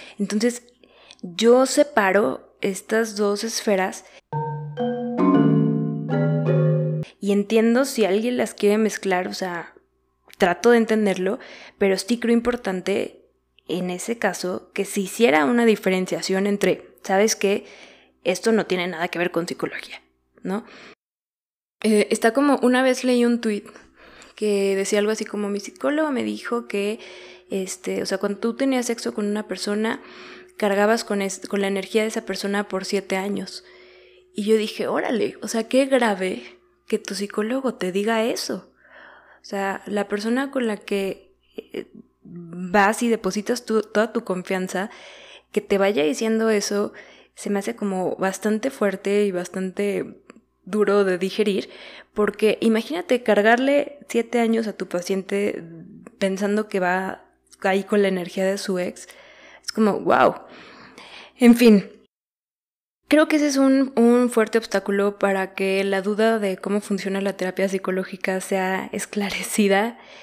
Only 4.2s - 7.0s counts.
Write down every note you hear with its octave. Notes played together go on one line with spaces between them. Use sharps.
D3
A#3 B4
F#3 C#4 D4 F4 F#4 C6
D#3 G3 A3 A4
D#3 B3 G#4 D5
D#3 F#4 G#4 C5 C#5